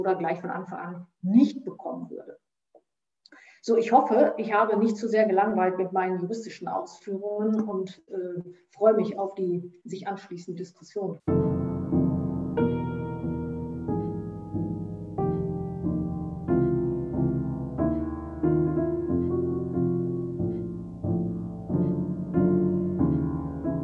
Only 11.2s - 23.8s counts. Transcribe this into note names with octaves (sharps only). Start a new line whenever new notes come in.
F#1 F2 C3 D#3 A4
F#1 F2 C3 D#3
E2 B2 A#4
E2 B2
A#1 G#2 E3 G#4
A#1 G#2 E3
F1 D#2 D#3 G4
F1 D#2 D#3
C#2 C3 E3 F4
C#2 C3 E3
D#2 D#3 E4
D#2 D#3 F4
F4
E4
F1 F2 C3 F4
F#4
F#4
F1 F2 C3 F4
A#1 A2 F3
A#1 A2 F3
F#1 F#2 D3 F3
F#1 F#2 D3 F3 F4
D#2 C#3 E3
C#3 E3 E4